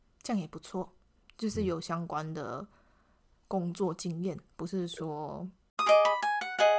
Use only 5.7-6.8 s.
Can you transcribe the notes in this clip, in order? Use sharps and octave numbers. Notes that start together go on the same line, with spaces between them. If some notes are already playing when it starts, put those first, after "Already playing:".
D#6
G#4 D#5 D6
B5
G#5
F#5
G#4 D#5 F#5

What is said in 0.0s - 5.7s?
这样也不错，就是有相关的工作经验，不是说。